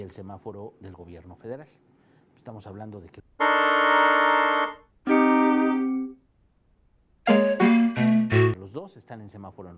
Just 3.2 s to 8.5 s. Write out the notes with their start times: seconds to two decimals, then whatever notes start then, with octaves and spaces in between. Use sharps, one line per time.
3.40 D4 D#4 A4 A#4 C6 C#6
5.07 C4 D#4 G4 C#7
7.27 G#3 A#3 C#5 F5
7.60 G3 A#3 F#4
7.97 B2 A3
8.32 A2 F#4